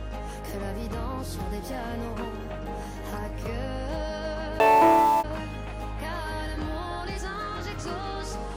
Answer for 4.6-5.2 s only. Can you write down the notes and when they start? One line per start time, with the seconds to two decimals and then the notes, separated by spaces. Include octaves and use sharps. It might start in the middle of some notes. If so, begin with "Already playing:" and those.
Already playing: F#3 A3 D4 A5
4.81 E4